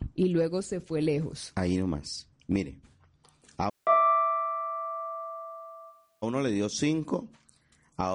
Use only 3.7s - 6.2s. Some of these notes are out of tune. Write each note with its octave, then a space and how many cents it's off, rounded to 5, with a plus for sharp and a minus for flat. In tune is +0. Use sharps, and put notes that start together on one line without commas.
E5 +0 D6 +0